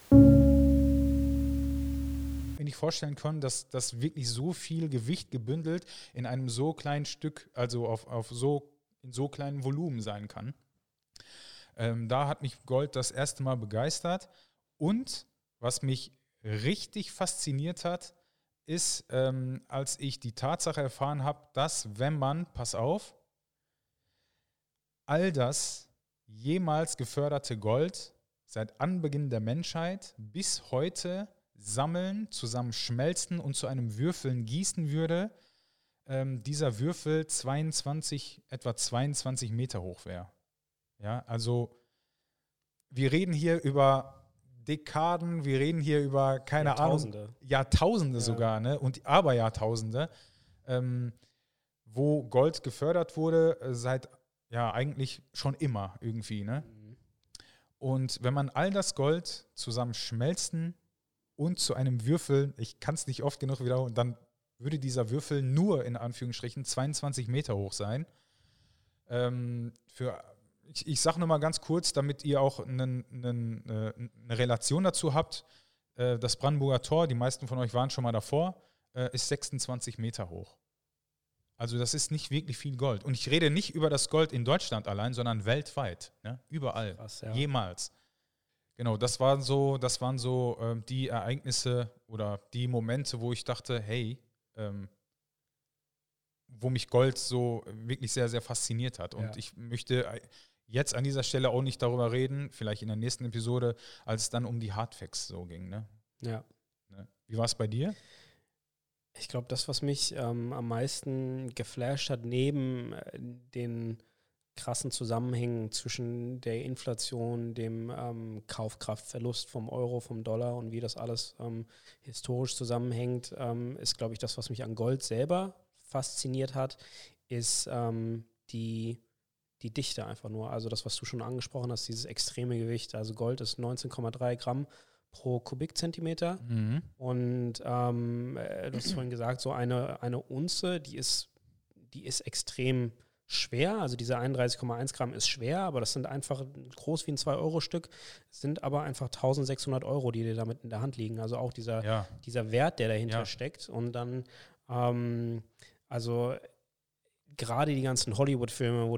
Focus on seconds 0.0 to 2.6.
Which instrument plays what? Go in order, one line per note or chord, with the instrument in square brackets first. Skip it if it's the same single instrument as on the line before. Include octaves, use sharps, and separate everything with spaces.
[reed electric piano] C#2 A2 C#4